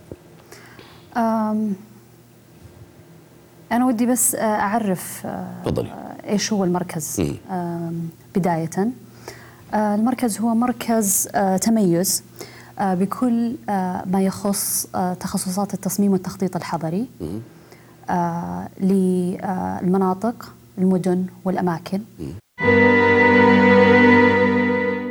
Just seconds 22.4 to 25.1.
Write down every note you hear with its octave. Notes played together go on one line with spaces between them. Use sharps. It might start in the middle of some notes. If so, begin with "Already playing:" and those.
G2 B3 A#4 B4